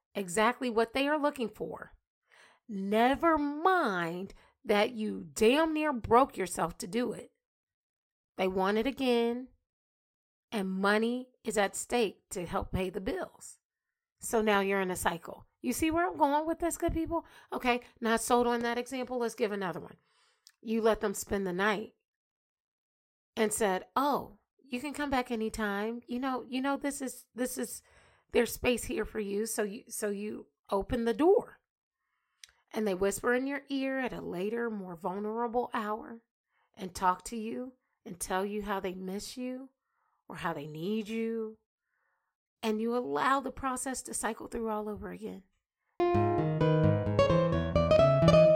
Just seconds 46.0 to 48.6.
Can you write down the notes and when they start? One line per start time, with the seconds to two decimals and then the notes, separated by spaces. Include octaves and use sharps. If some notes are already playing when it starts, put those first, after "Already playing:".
Already playing: F4
46.15 G#2
46.38 D#3
46.61 D#3 B4
46.84 G#2
47.06 G#2
47.19 C#5
47.30 E3 C5
47.52 E2 C#5
47.75 E2 D5
47.91 D#5
47.99 C#3 E5
48.22 E3
48.28 D5
48.33 D#5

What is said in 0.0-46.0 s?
exactly what they are looking for. Never mind that you damn near broke yourself to do it. They want it again, and money is at stake to help pay the bills. So now you're in a cycle. You see where I'm going with this, good people? Okay, not sold on that example. Let's give another one. You let them spend the night and said, "Oh, you can come back anytime. You know, you know this is this is there's space here for you." So you so you open the door. And they whisper in your ear at a later, more vulnerable hour and talk to you and tell you how they miss you or how they need you. And you allow the process to cycle through all over again.